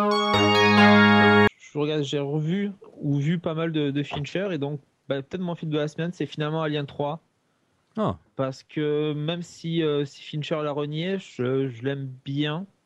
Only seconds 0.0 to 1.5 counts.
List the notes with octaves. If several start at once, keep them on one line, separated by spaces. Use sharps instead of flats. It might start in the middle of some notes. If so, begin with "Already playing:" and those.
Already playing: G#3
C#6
G#2 A#5
G#5
G#3 F5
G#2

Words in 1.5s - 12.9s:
je regarde, j'ai revu ou vu pas mal de, de Fincher et donc bah, peut-être mon film de la semaine, c'est finalement Alien 3 Ah, parce que même si, euh, si Fincher l'a renié, je, je l'aime bien.